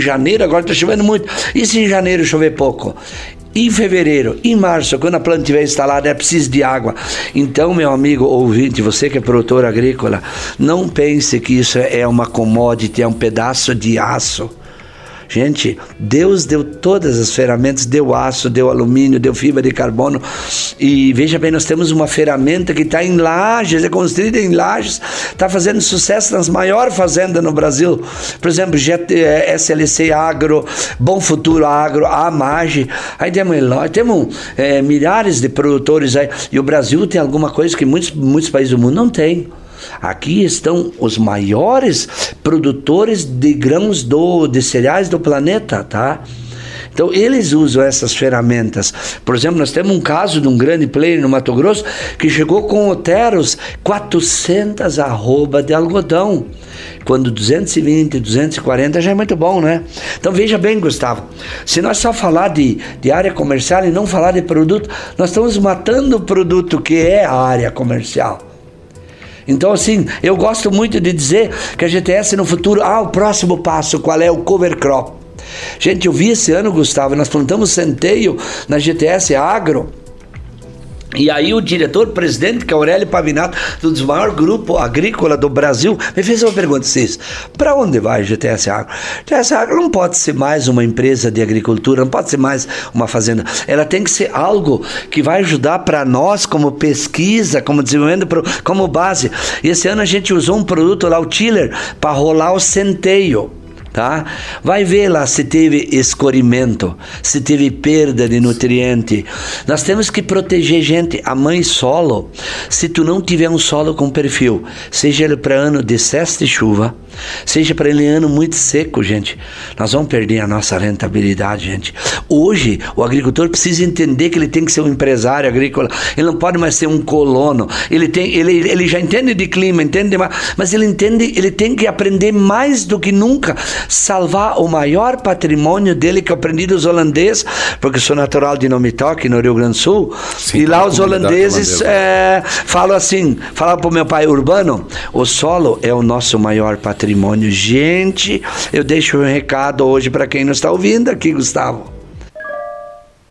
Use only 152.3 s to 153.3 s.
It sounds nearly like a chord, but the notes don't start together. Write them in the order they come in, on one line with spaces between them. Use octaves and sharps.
D#5 G#6 D6 D5 F5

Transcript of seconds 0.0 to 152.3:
janeiro, agora está chovendo muito. E se em janeiro chover pouco? Em fevereiro, em março, quando a planta estiver instalada, é preciso de água. Então, meu amigo ouvinte, você que é produtor agrícola, não pense que isso é uma commodity, é um pedaço de aço. Gente, Deus deu todas as ferramentas, deu aço, deu alumínio, deu fibra de carbono. E veja bem, nós temos uma ferramenta que está em lajes, é construída em lajes, está fazendo sucesso nas maiores fazendas no Brasil. Por exemplo, SLC Agro, Bom Futuro Agro, Amage. Aí temos, temos é, milhares de produtores aí. E o Brasil tem alguma coisa que muitos, muitos países do mundo não têm. Aqui estão os maiores produtores de grãos do, de cereais do planeta, tá? Então, eles usam essas ferramentas. Por exemplo, nós temos um caso de um grande player no Mato Grosso que chegou com oteros 400 arroba de algodão. Quando 220, 240 já é muito bom, né? Então, veja bem, Gustavo. Se nós só falar de, de área comercial e não falar de produto, nós estamos matando o produto que é a área comercial. Então, assim, eu gosto muito de dizer que a GTS no futuro, ah, o próximo passo, qual é o cover crop? Gente, eu vi esse ano, Gustavo, nós plantamos centeio na GTS Agro e aí o diretor, presidente, que é Aurélio Pavinato, do maior grupo agrícola do Brasil, me fez uma pergunta, Cis, para onde vai a GTS Agro? GTS Agro não pode ser mais uma empresa de agricultura, não pode ser mais uma fazenda. Ela tem que ser algo que vai ajudar para nós como pesquisa, como desenvolvimento, como base. E esse ano a gente usou um produto lá, o Tiller, para rolar o centeio tá? Vai ver lá se teve escorrimento, se teve perda de nutriente. Nós temos que proteger gente, a mãe solo. Se tu não tiver um solo com perfil, seja ele para ano de excesso de chuva, seja para ele ano muito seco, gente, nós vamos perder a nossa rentabilidade, gente. Hoje, o agricultor precisa entender que ele tem que ser um empresário agrícola, ele não pode mais ser um colono. Ele, tem, ele, ele já entende de clima, entende, mas ele entende, ele tem que aprender mais do que nunca, salvar o maior patrimônio dele que eu aprendi dos holandeses, porque sou natural de Nomitoque, no Rio Grande do Sul, Sim, e lá os holandeses é, falam assim, falam para o meu pai urbano, o solo é o nosso maior patrimônio. Gente, eu deixo um recado hoje para quem não está ouvindo aqui, Gustavo.